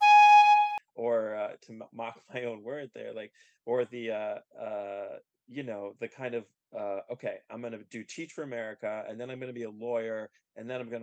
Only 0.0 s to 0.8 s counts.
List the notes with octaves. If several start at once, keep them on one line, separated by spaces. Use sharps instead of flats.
G#5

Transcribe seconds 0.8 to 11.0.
or uh, to mock my own word there like or the uh uh you know the kind of uh okay i'm going to do teach for america and then i'm going to be a lawyer and then i'm going